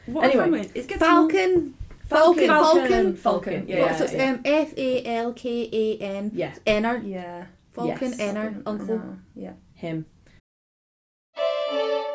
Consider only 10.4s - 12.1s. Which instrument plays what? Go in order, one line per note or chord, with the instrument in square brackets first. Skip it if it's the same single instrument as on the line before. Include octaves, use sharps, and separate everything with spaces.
[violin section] C5 E5 [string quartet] D5
[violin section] C#4 A4